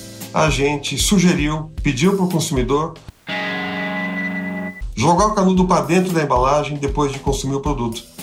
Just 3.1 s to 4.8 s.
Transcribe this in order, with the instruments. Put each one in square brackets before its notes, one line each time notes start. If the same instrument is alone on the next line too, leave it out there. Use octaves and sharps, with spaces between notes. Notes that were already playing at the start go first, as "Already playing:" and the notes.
[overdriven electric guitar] F#2 G#3 [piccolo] B6